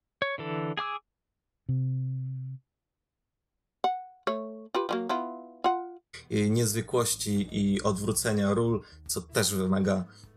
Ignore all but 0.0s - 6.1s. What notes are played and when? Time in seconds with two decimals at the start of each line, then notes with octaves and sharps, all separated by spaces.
0.22 C#5
0.38 D3 E3 A4
0.77 G#4 G#5 D6 E6
1.69 C3
3.84 F#5
4.27 A3 C#5
4.74 F4 G4 B4
4.89 F3 F#3 A#3
5.09 B3 E4 F4
5.64 F4 F#5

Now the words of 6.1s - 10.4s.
y, niezwykłości i odwrócenia ról, co też wymaga